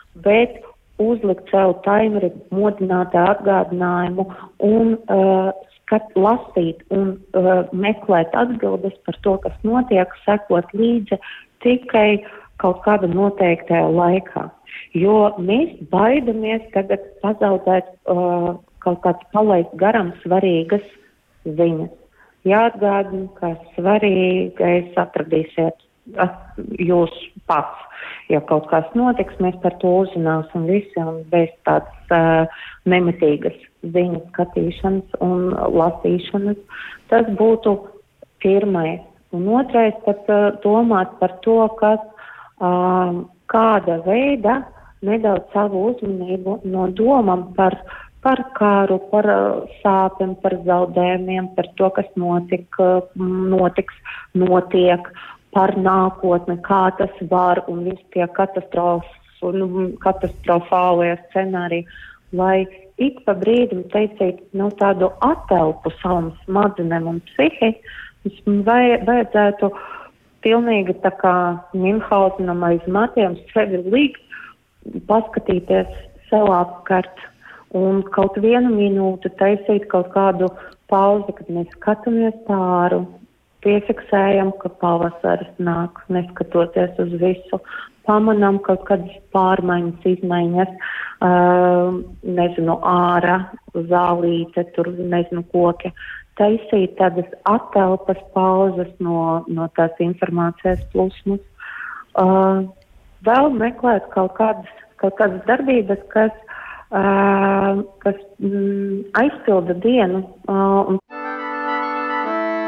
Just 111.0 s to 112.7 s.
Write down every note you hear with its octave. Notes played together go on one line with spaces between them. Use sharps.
B3 D4 A4 A5
G5
B5
A5
B5
C#6
A5
B5
A3 E4 A4